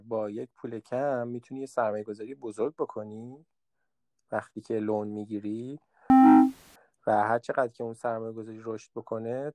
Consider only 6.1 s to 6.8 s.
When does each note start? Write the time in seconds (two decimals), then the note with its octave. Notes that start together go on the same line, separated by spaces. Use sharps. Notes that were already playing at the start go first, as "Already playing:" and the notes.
Already playing: C4
6.21 D#4